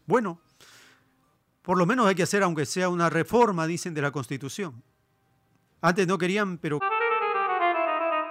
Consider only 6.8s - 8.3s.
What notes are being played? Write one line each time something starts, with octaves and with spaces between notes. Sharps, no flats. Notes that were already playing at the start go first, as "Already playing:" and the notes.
G4
A4
A#4
A4
G#4
G4
F#4
F4
E4
D#4
E4
D#4